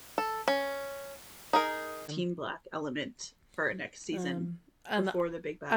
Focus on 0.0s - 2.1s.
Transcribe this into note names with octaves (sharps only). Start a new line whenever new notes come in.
A4
C#4
D#4 G#4 A#4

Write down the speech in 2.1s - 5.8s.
Team Black element for next season um, and before the big battles.